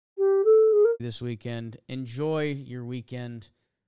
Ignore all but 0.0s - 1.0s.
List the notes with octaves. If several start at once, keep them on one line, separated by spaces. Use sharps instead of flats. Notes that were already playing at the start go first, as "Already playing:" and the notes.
G4
A4
G#4
A#4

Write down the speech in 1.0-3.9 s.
this weekend. Enjoy your weekend.